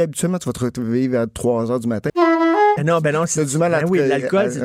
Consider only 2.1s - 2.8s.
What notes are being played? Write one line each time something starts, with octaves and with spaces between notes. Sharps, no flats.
F4
E4
E4
G#4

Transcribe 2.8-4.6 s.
Ben non, ben non, Tu as c'est du mal à ben oui, l'alcool, c'est que